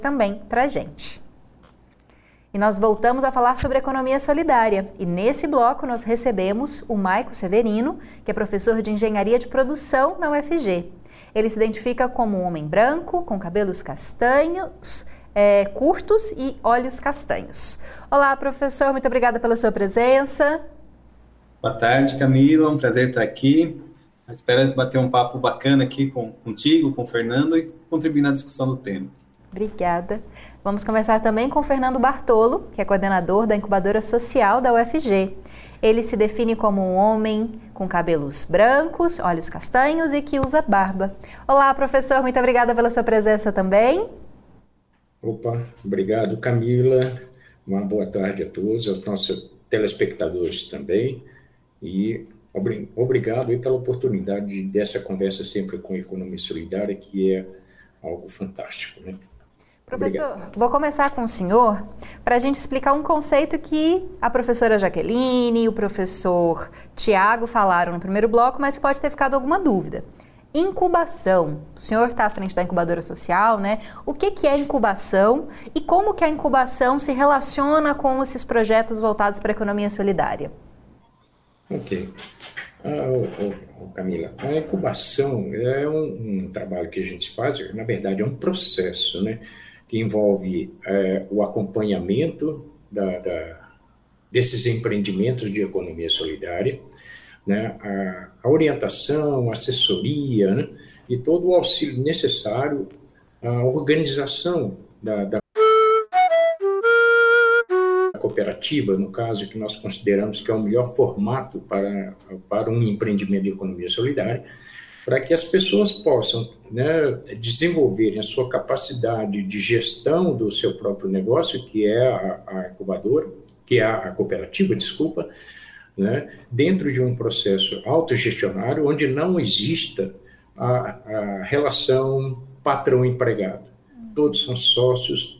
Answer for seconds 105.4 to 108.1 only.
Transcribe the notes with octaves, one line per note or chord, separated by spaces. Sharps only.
A4
F#5
E5
G4
A#4
F#4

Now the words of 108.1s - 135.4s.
cooperativa, no caso que nós consideramos que é o melhor formato para, para um empreendimento de economia solidária, para que as pessoas possam né, desenvolverem a sua capacidade de gestão do seu próprio negócio, que é a, a incubadora, que é a, cooperativa, desculpa, né, dentro de um processo autogestionário onde não exista a, a relação patrão-empregado. Todos são sócios,